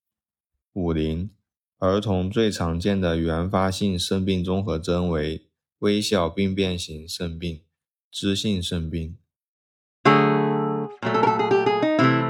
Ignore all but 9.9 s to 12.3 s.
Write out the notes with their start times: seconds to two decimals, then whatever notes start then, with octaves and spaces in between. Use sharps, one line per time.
10.05 D3 F#3 A3 G#4
11.02 A#2 F#3 A3
11.14 A4
11.23 A#4
11.27 A4
11.39 G#4
11.51 G4
11.66 G#4
11.82 D#4
11.99 C3 E3 A3 E4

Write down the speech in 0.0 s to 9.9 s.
五零，儿童最常见的原发性肾病综合征为微小病变型肾病、脂性肾病。